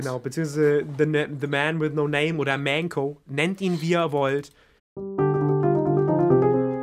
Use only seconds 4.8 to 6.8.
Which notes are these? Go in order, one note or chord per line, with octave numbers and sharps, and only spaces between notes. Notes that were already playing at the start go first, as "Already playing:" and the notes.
G3
D3 G4
G4
D3
G4
G3 F4
D#4
D3 F4
G4
F3 D#4
F4
C3 G4
G#4
C4